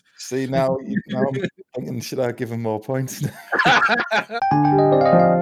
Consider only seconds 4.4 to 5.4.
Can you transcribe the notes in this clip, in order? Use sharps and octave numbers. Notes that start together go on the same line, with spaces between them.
G5
D3 G#5
G5
G3
D#5
C4 D5
F5
D#5
F3
F5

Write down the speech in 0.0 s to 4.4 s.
See now, you, now I'm thinking, should I give him more points?